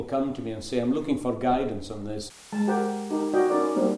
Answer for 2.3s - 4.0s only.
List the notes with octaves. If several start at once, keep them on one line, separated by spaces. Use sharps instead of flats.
G#3 A5
G4 A#4 C5 F#5 G5
D#4 G4 A#4
F#4 D5 D#5 G5
C#4 D#4 A#4 D5
G3 A#3 C4 D4 D#4 G4